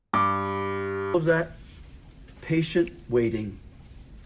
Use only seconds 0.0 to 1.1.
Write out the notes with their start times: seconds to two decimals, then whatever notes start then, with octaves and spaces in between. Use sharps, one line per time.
0.13 G2 D6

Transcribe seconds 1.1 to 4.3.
of that patient waiting,